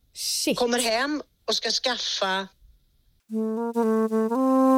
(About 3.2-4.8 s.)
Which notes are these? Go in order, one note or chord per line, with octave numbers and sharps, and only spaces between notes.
A3
A#3
A#3
A3
A3
A#3
C4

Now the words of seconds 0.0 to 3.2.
Shit. Kommer hem och ska skaffa